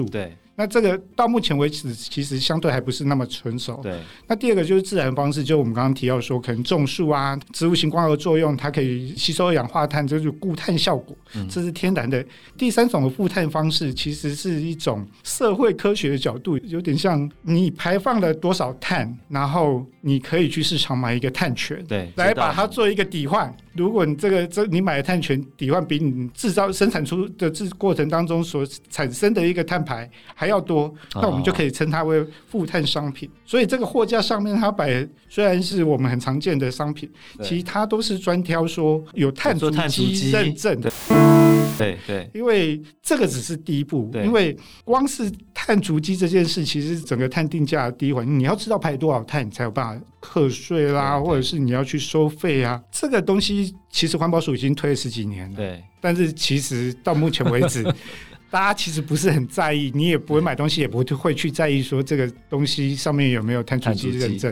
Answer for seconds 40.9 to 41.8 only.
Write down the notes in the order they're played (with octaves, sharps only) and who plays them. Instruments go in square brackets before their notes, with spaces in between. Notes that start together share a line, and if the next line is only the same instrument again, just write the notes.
[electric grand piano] D3 A3 [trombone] E4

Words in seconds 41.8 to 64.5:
对对，因为这个只是第一步，因为光是碳足迹这件事，其实整个碳定价的第一环，你要知道排多少碳，你才有办法课税啦，或者是你要去收费啊，这个东西。其实环保署已经推了十几年了，对，但是其实到目前为止。大家其实不是很在意，你也不会买东西，也不会去在意说这个东西上面有没有碳足迹认证。